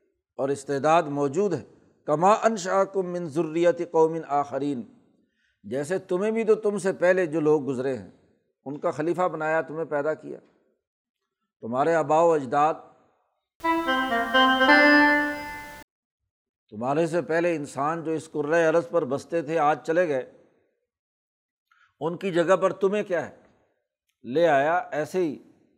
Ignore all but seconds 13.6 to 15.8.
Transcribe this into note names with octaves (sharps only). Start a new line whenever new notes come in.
E4
C4
A#3
C4
C4
D4